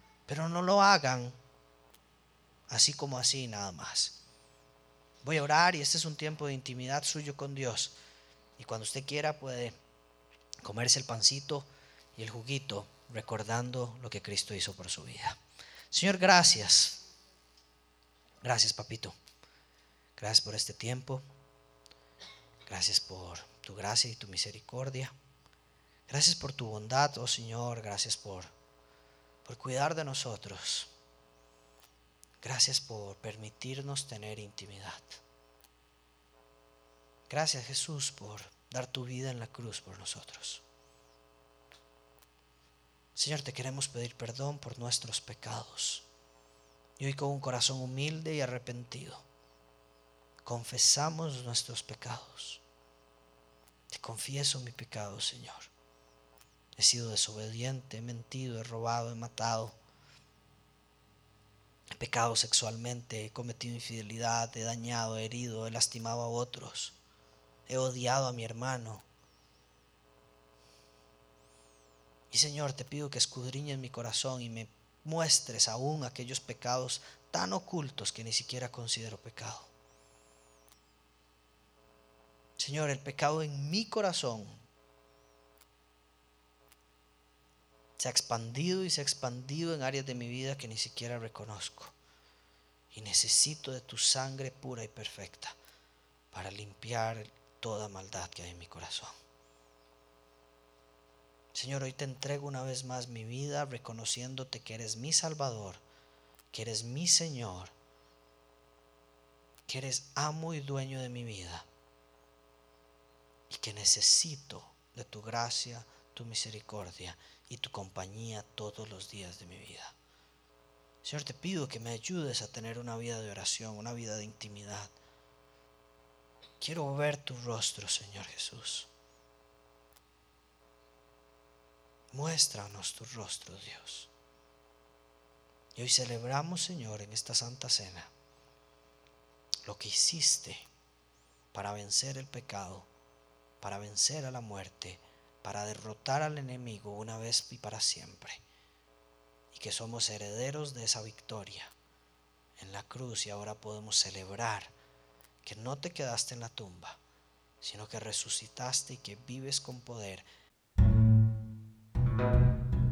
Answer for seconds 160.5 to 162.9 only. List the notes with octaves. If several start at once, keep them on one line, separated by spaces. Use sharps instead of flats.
A2
B2
A2
B2
B2
B2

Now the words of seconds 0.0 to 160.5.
pero no lo hagan así como así nada más. Voy a orar y este es un tiempo de intimidad suyo con Dios. Y cuando usted quiera puede comerse el pancito y el juguito recordando lo que Cristo hizo por su vida. Señor, gracias. Gracias, papito. Gracias por este tiempo. Gracias por tu gracia y tu misericordia. Gracias por tu bondad, oh Señor. Gracias por, por cuidar de nosotros. Gracias por permitirnos tener intimidad. Gracias Jesús por dar tu vida en la cruz por nosotros. Señor, te queremos pedir perdón por nuestros pecados. Y hoy con un corazón humilde y arrepentido, confesamos nuestros pecados. Te confieso mi pecado, Señor. He sido desobediente, he mentido, he robado, he matado. He pecado sexualmente, he cometido infidelidad, he dañado, he herido, he lastimado a otros he odiado a mi hermano. Y Señor, te pido que escudriñes mi corazón y me muestres aún aquellos pecados tan ocultos que ni siquiera considero pecado. Señor, el pecado en mi corazón se ha expandido y se ha expandido en áreas de mi vida que ni siquiera reconozco. Y necesito de tu sangre pura y perfecta para limpiar toda maldad que hay en mi corazón. Señor, hoy te entrego una vez más mi vida reconociéndote que eres mi Salvador, que eres mi Señor, que eres amo y dueño de mi vida y que necesito de tu gracia, tu misericordia y tu compañía todos los días de mi vida. Señor, te pido que me ayudes a tener una vida de oración, una vida de intimidad. Quiero ver tu rostro, Señor Jesús. Muéstranos tu rostro, Dios. Y hoy celebramos, Señor, en esta Santa Cena, lo que hiciste para vencer el pecado, para vencer a la muerte, para derrotar al enemigo una vez y para siempre y que somos herederos de esa victoria en la cruz y ahora podemos celebrar que no te quedaste en la tumba, sino que resucitaste y que vives con poder